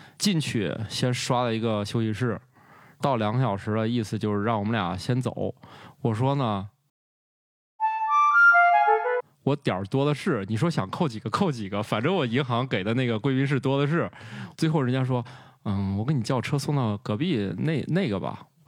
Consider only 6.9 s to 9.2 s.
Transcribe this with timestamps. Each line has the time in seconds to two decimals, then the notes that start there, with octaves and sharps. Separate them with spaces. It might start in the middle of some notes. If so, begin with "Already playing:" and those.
7.81 A5
8.08 D6
8.33 F6
8.53 F5
8.73 G#5
8.87 A4
9.04 B4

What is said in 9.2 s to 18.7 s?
我点儿多的是，你说想扣几个扣几个，反正我银行给的那个贵宾室多的是。最后人家说，嗯，我给你叫车送到隔壁那那个吧。